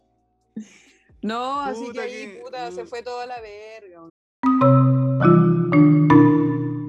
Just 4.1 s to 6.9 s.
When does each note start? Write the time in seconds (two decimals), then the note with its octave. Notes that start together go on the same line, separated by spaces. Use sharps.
4.43 C4 D#6
4.61 C3 C#5 E6
5.20 E3 F3 G3 D#4 F4
5.72 D#3 D4
6.10 B2 C#4 D4 E4 B5 A6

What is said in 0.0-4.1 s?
No, así que ahí, que- puta, se fue toda la verga.